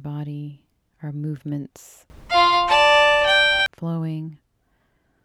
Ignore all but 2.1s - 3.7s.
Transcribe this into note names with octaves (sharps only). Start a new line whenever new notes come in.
F4 F5
D5 A5
G5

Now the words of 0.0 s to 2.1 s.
body? Are movements